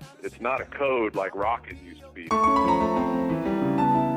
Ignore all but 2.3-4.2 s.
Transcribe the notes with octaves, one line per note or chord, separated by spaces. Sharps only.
A3 C#6
C#4 C#6
B5
F3 A#5
A3
C4
F3
E3
G3
C#3
B3 A5
E4